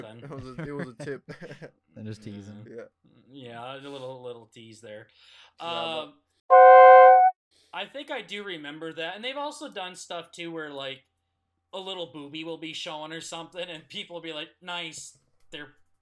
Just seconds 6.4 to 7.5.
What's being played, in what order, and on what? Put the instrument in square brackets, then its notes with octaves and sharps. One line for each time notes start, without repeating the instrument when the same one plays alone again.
[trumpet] C5 [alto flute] F#5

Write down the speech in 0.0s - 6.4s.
tip then. it was a, it was a tip And just teasing. Yeah Yeah, a little little tease there. Yeah, Um,